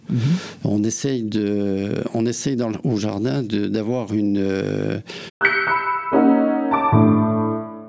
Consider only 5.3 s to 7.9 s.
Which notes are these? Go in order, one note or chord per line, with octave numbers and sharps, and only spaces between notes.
E6 F#6 G6 C#7
B5 E6
A#3 C#4 D#4 F#5
A5 D6
A2 D4